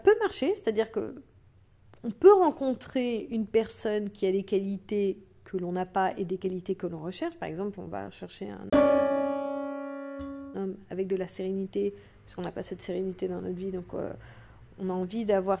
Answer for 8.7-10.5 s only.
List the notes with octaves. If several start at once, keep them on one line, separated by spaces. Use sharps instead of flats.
C#4 D5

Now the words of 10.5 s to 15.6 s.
homme avec de la sérénité, parce qu'on n'a pas cette sérénité dans notre vie, donc euh, on a envie d'avoir